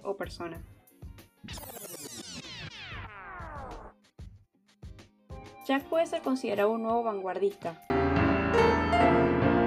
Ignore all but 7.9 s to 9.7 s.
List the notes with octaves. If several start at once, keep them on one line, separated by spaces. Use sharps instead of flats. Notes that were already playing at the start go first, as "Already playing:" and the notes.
Already playing: E1 E2 C#3 G4
A1 A2 G3
A#4
E1 E2 E3 A3 A4
F5
F1 F2 C#3 F3 A#3 E5
A#1 A#2 F3 A#3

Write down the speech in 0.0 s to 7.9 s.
o persona. Jack puede ser considerado un nuevo vanguardista.